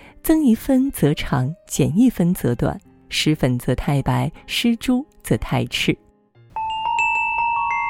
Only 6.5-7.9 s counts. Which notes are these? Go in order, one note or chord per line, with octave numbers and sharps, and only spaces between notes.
A5
F7
A#5
E7
E7
A#5
C#6
C7